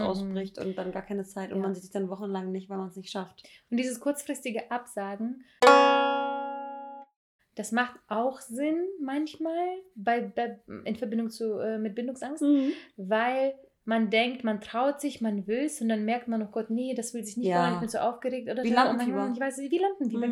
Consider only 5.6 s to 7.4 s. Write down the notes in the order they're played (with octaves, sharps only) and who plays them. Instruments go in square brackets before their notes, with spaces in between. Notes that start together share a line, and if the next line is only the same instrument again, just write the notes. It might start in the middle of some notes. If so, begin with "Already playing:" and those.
[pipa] B3 C#4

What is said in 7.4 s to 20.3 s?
das macht auch Sinn manchmal bei, bei in Verbindung zu, äh, mit Bindungsangst, mhm. weil man denkt, man traut sich, man will es und dann merkt man, oh Gott, nee, das will sich nicht ja. wollen, ich bin so aufgeregt oder wie so. Lampenfieber. Ich weiß, wie Lampenfieber, mhm.